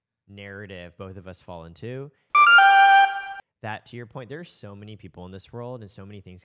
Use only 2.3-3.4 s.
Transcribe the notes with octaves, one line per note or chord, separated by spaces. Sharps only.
D6
F6
G5